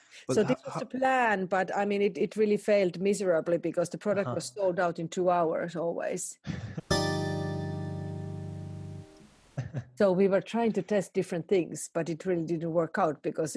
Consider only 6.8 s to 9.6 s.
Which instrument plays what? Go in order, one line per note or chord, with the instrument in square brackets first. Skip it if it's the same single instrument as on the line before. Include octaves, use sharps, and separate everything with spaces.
[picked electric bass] G2 D3 F3 [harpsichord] D#4 G4 D5